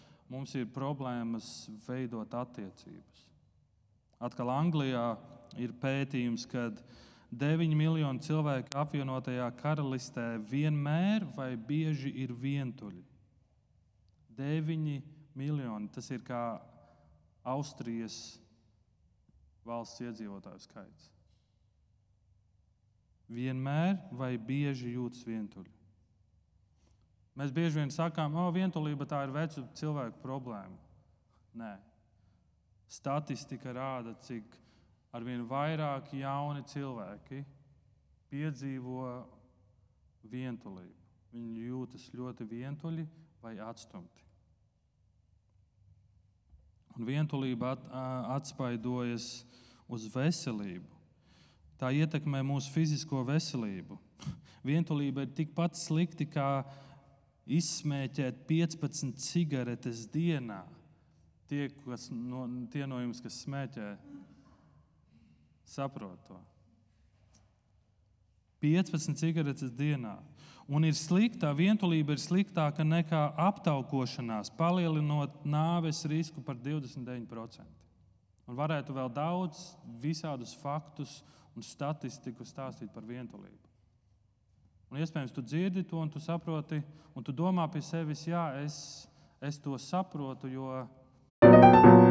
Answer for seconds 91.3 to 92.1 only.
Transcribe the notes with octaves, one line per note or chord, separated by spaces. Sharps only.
A#2 F#3 B3 D5
D#5
G5
A5
A#2 F#3 B3